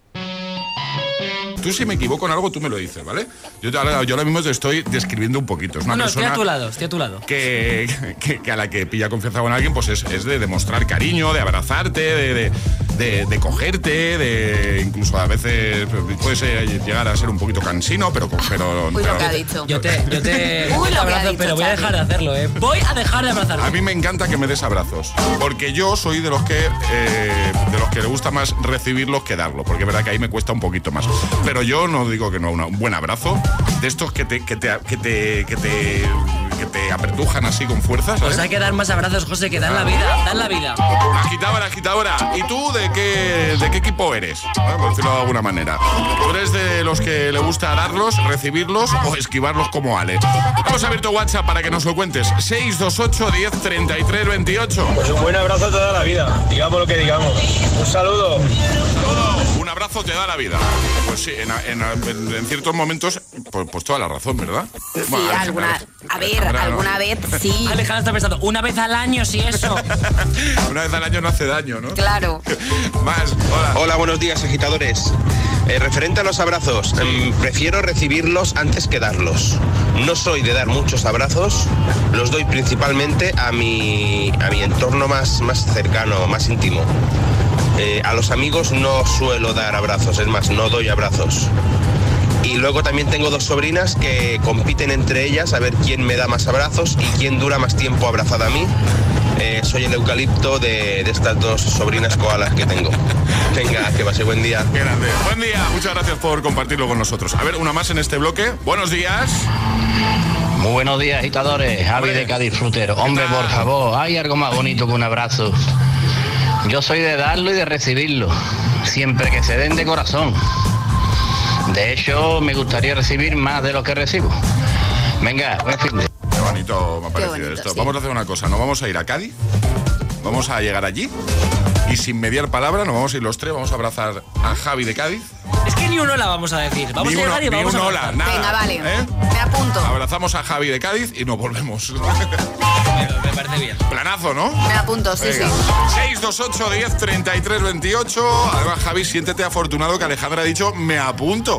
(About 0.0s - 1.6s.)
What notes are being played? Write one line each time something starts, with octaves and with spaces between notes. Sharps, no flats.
F#3
A#5
C#2 B5
C#5
G3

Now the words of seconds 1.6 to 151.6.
Tú si me equivoco en algo, tú me lo dices, ¿vale? Yo, te- ahora, yo ahora mismo te estoy describiendo un poquito. Es una No, no, estoy persona a tu lado, estoy a tu lado. que, que- que a la que pilla confianza con alguien, pues es, es de demostrar cariño, de abrazarte, de, de, de- de cogerte, de incluso a veces puede ser- llegar a ser un poquito cansino, pero... pero, Uy, lo pero- que ha dicho. Yo te, yo te, Uy, lo abrazo, dicho, pero voy a dejar de hacerlo, ¿eh? Voy a dejar de abrazarlo. A mí me encanta que me des abrazos, porque yo soy de los que eh, de los que le gusta más recibirlos que darlos, porque es verdad que ahí me cuesta un poquito más. Pero yo no digo que no, una- un buen abrazo, de estos que te, que te, que te, que te, que te apretujan así con fuerza, ¿sabes? Pues hay que dar más abrazos, José, que dan la vida, dan la vida. Agitadora, agitadora. ¿Y tú de qué, de qué equipo eres? Bueno, por decirlo de alguna manera. ¿Tú eres de los que le gusta darlos, recibirlos o esquivarlos como Ale? Hemos abierto WhatsApp para que nos lo cuentes. 628 10 33 28. Pues un buen abrazo toda la vida, digamos lo que digamos. Un saludo. Un abrazo te da la vida. Pues sí, en, en- en ciertos momentos, pues, pues toda la razón, ¿verdad? Sí, Bueno, alguna, a ver, Alejandra, ¿no? alguna vez sí. Alejandra está pensando, una vez al año, si eso. Una vez al año no hace daño, ¿no? Claro. Más, hola. Hola, buenos días, agitadores. Eh, referente a los abrazos, em, prefiero recibirlos antes que darlos. No soy de dar muchos abrazos, los doy principalmente a mi, a mi entorno más, más cercano, más íntimo. Eh, a los amigos no suelo dar abrazos, es más, no doy abrazos. Y luego también tengo dos sobrinas que compiten entre ellas a ver quién me da más abrazos y quién dura más tiempo abrazada a mí. Eh, soy el eucalipto de, de estas dos sobrinas koalas que tengo. Venga, que pase buen día. Qué grande. Buen día, muchas gracias por compartirlo con nosotros. A ver, una más en este bloque. Buenos días. Muy buenos días, agitadores. Javi de Cádiz Frutero. Hombre, por favor, hay algo más bonito que un abrazo. Yo soy de darlo y de recibirlo, siempre que se den de corazón. De hecho, me gustaría recibir más de lo que recibo. Venga, buen fin de... Qué bonito me ha parecido bonito, esto. sí. Vamos a hacer una cosa, nos vamos a ir a Cádiz, vamos a llegar allí y sin mediar palabra nos vamos a ir los tres, vamos a abrazar a Javi de Cádiz. Es que ni uno la vamos a decir. Vamos Ni a uno- llegar y ni vamos un a hola, nada. Venga, vale. ¿Eh? Me apunto. Abrazamos a Javi de Cádiz y nos volvemos. Me, me parece bien. Planazo, ¿no? Me apunto, sí, Venga. sí. 628 10 33 28. Además, Javi, siéntete afortunado que Alejandra ha dicho me apunto.